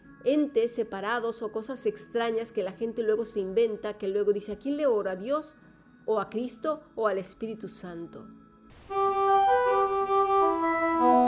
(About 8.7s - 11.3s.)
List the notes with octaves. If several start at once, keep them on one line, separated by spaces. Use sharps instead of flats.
G4
G4
G5
B4
G4
G4
G4
G4
E4
E5
E4
B3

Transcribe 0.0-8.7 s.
entes separados o cosas extrañas que la gente luego se inventa, que luego dice, ¿a quién le ora? ¿A Dios o a Cristo o al Espíritu Santo?